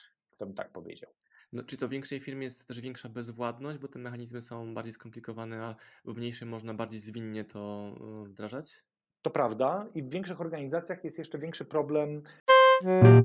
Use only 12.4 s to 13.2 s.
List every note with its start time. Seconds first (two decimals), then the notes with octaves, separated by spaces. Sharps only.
12.49 C5
12.83 F#3
13.02 A#2 G4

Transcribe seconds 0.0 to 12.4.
To bym tak powiedział. No, czy to w większej firmie jest też większa bezwładność, bo te mechanizmy są bardziej skomplikowane, a w mniejszej można bardziej zwinnie to e, wdrażać? To prawda i w większych organizacjach jest jeszcze większy problem